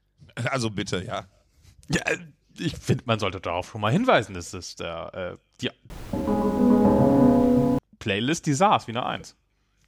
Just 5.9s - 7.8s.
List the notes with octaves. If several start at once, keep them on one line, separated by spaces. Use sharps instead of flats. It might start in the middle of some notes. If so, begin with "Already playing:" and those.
D#2
G#3
G#3
B3
G#3
D#2
C#3
B3
C#3
B3
C#3